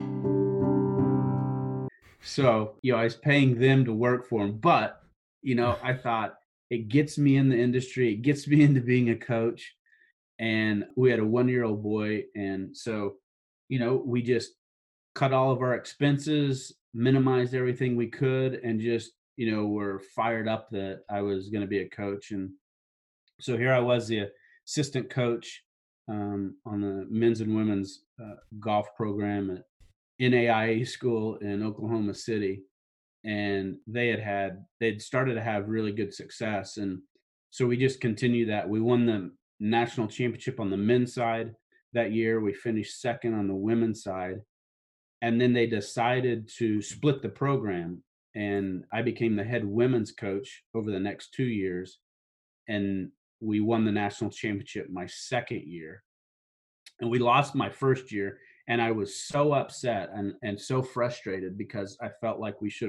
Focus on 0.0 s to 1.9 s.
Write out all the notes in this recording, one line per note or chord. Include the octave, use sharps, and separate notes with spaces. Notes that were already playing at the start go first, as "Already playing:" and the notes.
Already playing: C3 G3 D4 G4
C3 G3 D4 G4
C3 G3 D4 G4
C3 G3 D4 G4